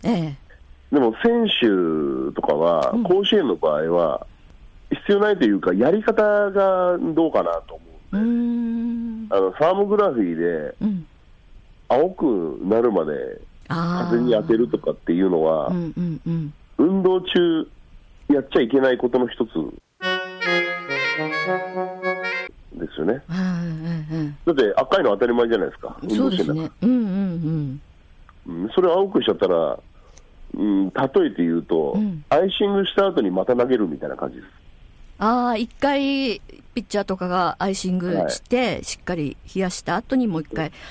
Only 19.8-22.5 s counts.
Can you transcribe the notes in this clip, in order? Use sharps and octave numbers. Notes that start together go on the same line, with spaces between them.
F#3 F#4
A#4
F3 G#4
C#3 A#4
C5
A#4
D#3
C#5
F#3
F#3
F#3 C#5
A#4
C5